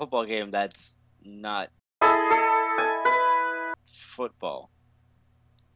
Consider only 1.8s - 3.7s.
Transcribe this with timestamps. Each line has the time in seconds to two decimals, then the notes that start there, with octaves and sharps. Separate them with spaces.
2.01 E4 G#4 A4 D#5
2.30 A4
2.78 G#5
3.05 B4